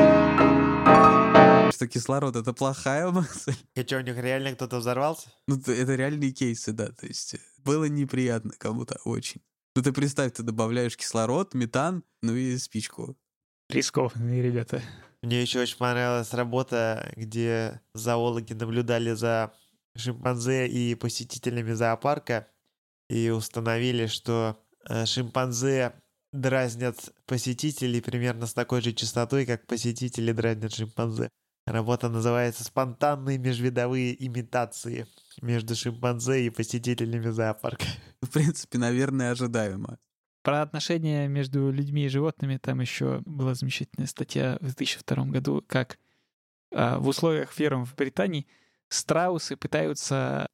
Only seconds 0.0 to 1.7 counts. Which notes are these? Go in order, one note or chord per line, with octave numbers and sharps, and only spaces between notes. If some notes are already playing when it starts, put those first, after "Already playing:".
Already playing: E2 C#3 G#3 D#4
E2 C#3 G#3 D#4 E6
C3 F#3 A3 C4 D#4 D#6
C#6
D#6
C3 F#3 A3 C4 D#4